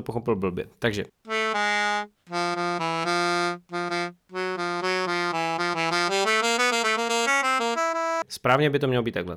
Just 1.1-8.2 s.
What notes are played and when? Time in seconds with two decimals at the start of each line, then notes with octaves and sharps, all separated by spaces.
1.28 A3
1.54 G#3
2.30 F3
2.55 F3
2.79 E3
3.05 F3
3.72 F3
3.90 F3
4.32 F#3
4.57 F3
4.82 F#3
5.07 F3
5.33 E3
5.58 F3
5.75 E3
5.92 F3
6.09 G3
6.26 A3
6.42 A#3
6.59 B3
6.72 A#3
6.84 A3
6.97 A#3
7.09 A#3
7.27 C#4
7.43 C4
7.60 A#3
7.76 E4
7.94 E4